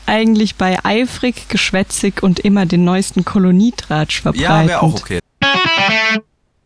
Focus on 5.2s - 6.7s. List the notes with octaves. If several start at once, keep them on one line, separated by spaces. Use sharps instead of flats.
C#4
F#4
E4
G3
A3